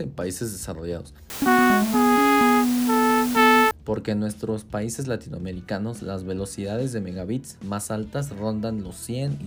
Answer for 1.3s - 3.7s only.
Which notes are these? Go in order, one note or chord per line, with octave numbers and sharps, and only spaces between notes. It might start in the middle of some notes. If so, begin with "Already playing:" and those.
C#4
B3 F#4
B3
G#3
A3
B3 G#4
C#4
B3
A4
B3 A4